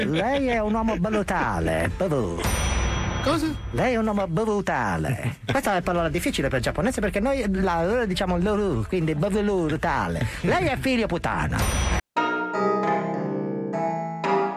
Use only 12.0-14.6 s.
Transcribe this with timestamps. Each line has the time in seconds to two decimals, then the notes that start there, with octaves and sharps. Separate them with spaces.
12.17 B1 A#3 D#4 A#4
12.54 C2 G3 G#3 D#5
12.83 E3 F3 G#3
13.14 D2
13.73 E3 A3
14.24 C#3 E3 G3 A#3 B3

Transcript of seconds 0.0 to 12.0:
Lei è un uomo brutale. Cosa? Lei è un uomo brutale. Questa è una parola difficile per il giapponese perché noi la diciamo loro, quindi brutale. Lei è figlio puttana.